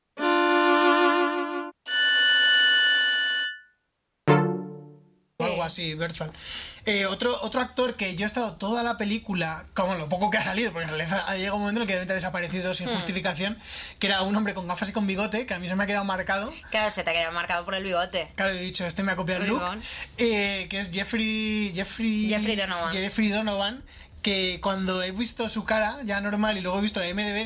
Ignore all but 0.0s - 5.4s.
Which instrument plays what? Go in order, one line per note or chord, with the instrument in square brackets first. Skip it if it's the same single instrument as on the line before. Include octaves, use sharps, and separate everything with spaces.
[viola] D4 F4
[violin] F#6 A6
[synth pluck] D3 F#3 F4 A4 A#4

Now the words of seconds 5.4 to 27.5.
o algo así, Berzal. Eh, otro, otro actor que yo he estado toda la película, como lo poco que ha salido, porque en realidad ha llegado un momento en el que ha desaparecido sin Hmm. justificación, que era un hombre con gafas y con bigote, que a mí se me ha quedado marcado. Claro, se te ha quedado marcado por el bigote. Claro, he dicho, este me ha copiado el look. Eh, que es Jeffrey, Jeffrey. Jeffrey Donovan. Jeffrey Donovan. Que cuando he visto su cara ya normal y luego he visto la MDB he